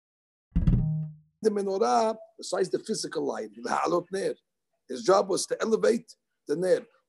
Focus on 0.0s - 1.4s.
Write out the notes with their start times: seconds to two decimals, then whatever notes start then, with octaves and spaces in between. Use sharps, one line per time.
0.56 E3
0.61 E4
0.67 D3
0.73 C#3
0.78 D#3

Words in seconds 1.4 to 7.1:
the menorah, besides the physical light, his job was to elevate the ner.